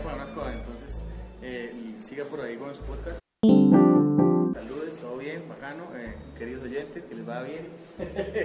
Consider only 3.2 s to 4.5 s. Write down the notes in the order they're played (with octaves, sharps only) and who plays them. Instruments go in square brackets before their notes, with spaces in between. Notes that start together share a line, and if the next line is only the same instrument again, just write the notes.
[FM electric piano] A3
[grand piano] D3 [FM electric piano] G3 C4
[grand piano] F3 D4 G4
D3
F3 D4 G4